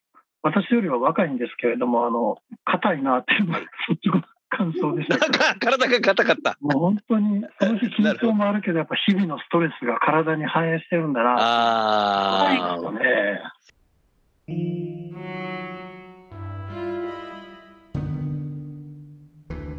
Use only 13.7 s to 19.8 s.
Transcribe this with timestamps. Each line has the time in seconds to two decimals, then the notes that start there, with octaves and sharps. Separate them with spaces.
14.48 D#3 F3
15.14 F#3
16.32 G2 E4
16.70 G3 F4
17.05 D#5 B5
17.94 D3 D#3 B3
19.50 D2 E3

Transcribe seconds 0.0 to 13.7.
私よりは若いんですけれども、あの、硬いなっていうのが率直な感想でした。なんか体が硬かった。もう本当に、その日緊張もあるけど、やっぱ日々のストレスが体に反映してるんだな。ああ、とね。